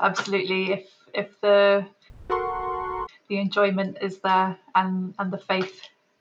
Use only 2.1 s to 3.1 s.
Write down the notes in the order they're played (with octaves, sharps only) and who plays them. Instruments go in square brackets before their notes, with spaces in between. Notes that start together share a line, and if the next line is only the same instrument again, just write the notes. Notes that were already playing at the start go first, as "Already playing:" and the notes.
[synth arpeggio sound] F#4 A4 A#4 F#5 C6 C#6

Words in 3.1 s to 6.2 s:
the enjoyment is there and and the faith